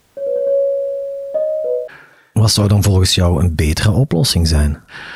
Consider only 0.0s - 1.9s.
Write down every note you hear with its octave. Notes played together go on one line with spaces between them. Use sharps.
C#5
B4
C#5
C#5
D#5
B4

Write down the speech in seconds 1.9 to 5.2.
Wat zou dan volgens jou een betere oplossing zijn?